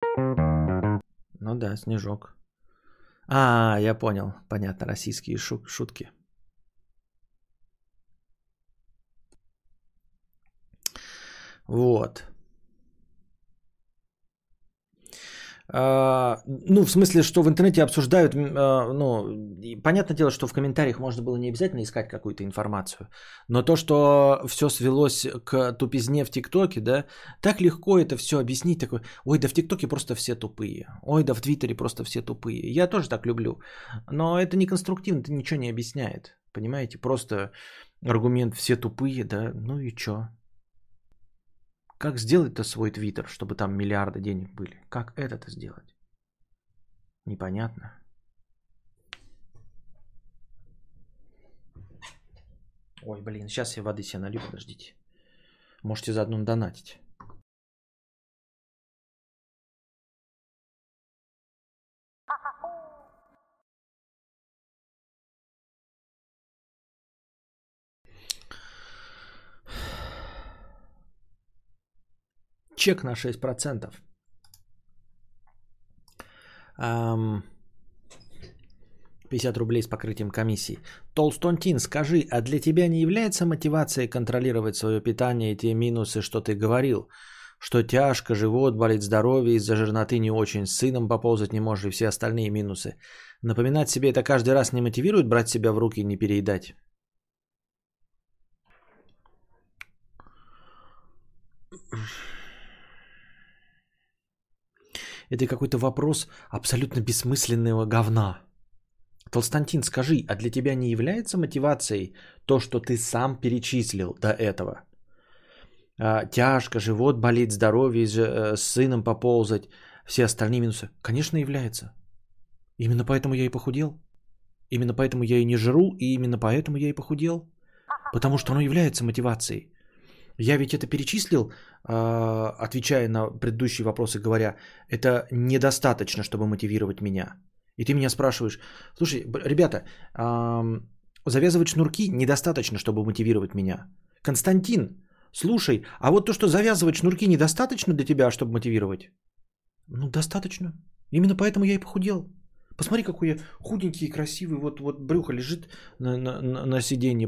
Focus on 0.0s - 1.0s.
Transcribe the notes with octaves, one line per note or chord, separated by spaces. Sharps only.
A#4
C3
D#2
F#2
G#2